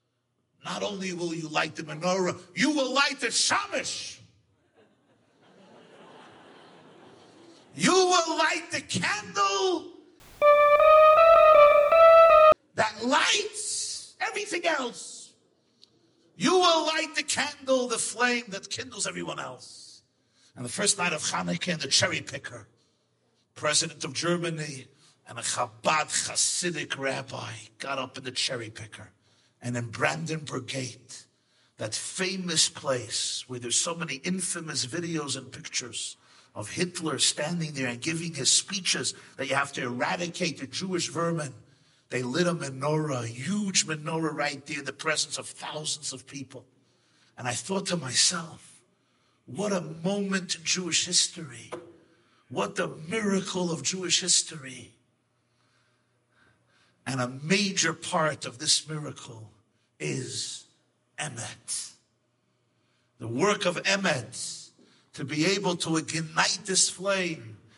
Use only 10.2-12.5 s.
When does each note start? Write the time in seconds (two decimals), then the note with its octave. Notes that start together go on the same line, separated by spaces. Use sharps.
10.42 D5
10.80 D#5
11.17 E5
11.36 D#5
11.55 D5
11.92 E5
12.30 D#5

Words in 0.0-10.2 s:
not only will you light the menorah, you will light the shamash. You will light the candle